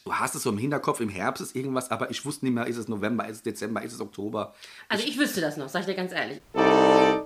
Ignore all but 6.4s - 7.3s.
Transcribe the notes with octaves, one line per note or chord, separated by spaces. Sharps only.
C2 D#4 A4 D5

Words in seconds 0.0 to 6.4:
Du hast es so im Hinterkopf, im Herbst ist irgendwas, aber ich wusste nicht mehr, ist es November, ist es Dezember, ist es Oktober. Also ich wüsste das noch, sag ich dir ganz ehrlich.